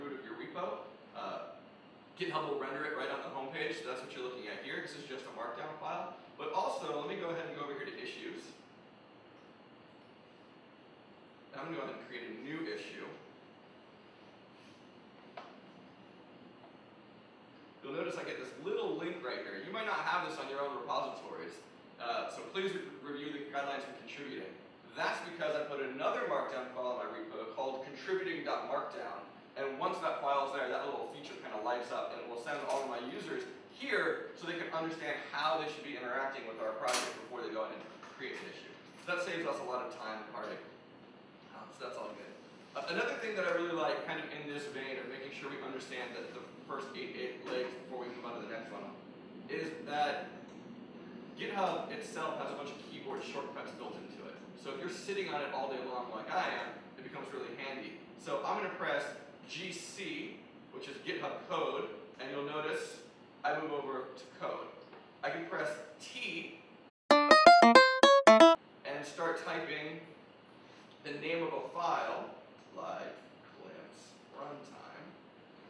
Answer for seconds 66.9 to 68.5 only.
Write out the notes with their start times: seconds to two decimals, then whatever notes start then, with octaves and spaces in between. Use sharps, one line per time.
67.11 D4
67.31 D#5
67.46 F5
67.62 A#3
67.75 C5
68.03 C#5
68.27 A3
68.40 E4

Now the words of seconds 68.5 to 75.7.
and start typing the name of a file, like runtime.